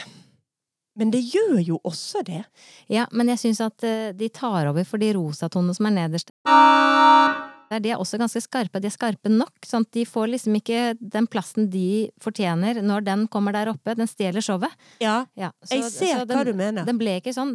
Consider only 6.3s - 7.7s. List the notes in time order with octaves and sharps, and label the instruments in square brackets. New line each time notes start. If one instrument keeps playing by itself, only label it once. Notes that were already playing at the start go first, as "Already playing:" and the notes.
[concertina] C#4 D#4 A#5 D6 E6 F#6